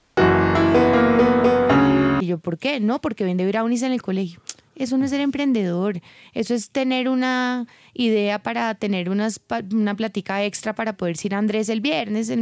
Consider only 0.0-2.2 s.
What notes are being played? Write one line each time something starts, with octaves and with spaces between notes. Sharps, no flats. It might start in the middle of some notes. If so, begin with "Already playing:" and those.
F#1 F#2 E3 F#4
E4
B3
A#3
B3
B3
D2 C#3 F#3 C#4